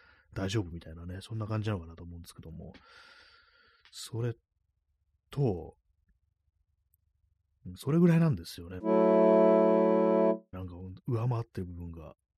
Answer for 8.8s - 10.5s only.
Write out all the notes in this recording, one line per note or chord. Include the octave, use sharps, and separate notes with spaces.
F#3 A3 E4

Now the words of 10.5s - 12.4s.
なんか上回ってる部分が。